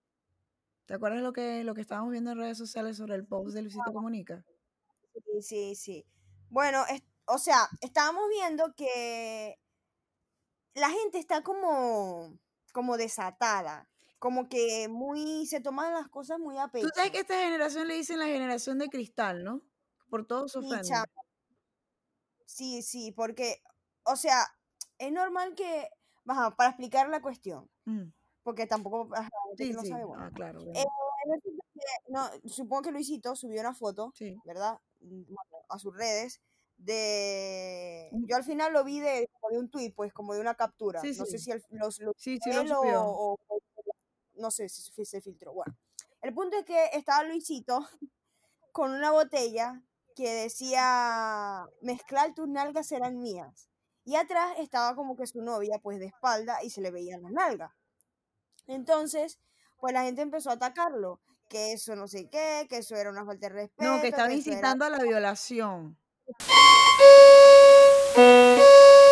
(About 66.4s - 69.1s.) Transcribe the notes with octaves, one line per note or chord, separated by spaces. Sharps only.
C6 C#6
C#5
B3
C#5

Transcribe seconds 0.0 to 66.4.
¿Te acuerdas lo que, lo que estábamos viendo en redes sociales sobre el post de Luisito Comunica? Sí, sí, sí. Bueno, o sea, estábamos viendo que la gente está como, como desatada, como que muy, se toman las cosas muy a pecho. Tú sabes que esta generación le dicen la generación de cristal, ¿no? Por todo su Sí, sí, porque, o sea, es normal que, para explicar la cuestión, mm. porque tampoco sí, no sabe, bueno. Ah, claro. Eh, no, supongo que Luisito subió una foto, ¿verdad? Mm, a sus redes, de yo al final lo vi de, de un tweet pues como de una captura no sé si los, los sí, o, no sé si se filtró bueno el punto es que estaba Luisito con una botella que decía mezclar tus nalgas serán mías y atrás estaba como que su novia pues de espalda y se le veían las nalgas. Entonces pues la gente empezó a atacarlo que eso no sé qué que eso era una falta de respeto no que estaba incitando a la violación.